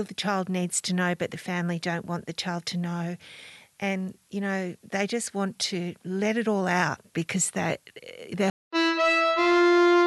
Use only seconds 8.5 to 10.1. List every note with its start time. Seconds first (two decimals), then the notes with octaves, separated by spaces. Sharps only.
8.75 E4
8.99 E5
9.38 F4